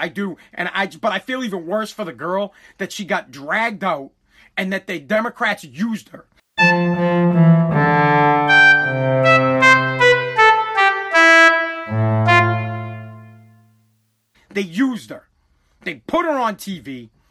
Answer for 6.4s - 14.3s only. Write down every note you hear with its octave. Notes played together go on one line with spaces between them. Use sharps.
F3 A5
F3
E3
D3
G5
C3
E5
C5
B4
A4
G4
E4
A2
F4